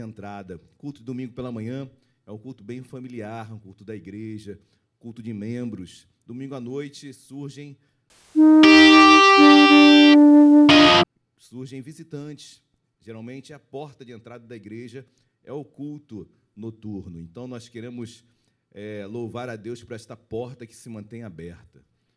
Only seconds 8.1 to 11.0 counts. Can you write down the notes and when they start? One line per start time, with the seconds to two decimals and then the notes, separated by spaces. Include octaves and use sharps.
8.36 D#4
8.64 G4
9.38 D4
9.69 D4
10.69 F3 D#5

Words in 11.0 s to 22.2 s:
surgem visitantes. Geralmente a porta de entrada da igreja é o culto noturno. Então nós queremos é, louvar a Deus por esta porta que se mantém aberta,